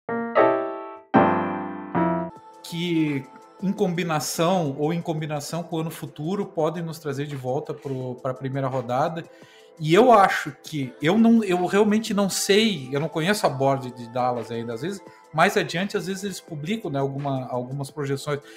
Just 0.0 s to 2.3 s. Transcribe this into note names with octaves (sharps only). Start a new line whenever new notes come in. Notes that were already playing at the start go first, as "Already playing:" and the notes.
A#3
E4 G4 A4 C#5 D#5 E5
G2 F3 A3 C4 D4 G5
F2 E4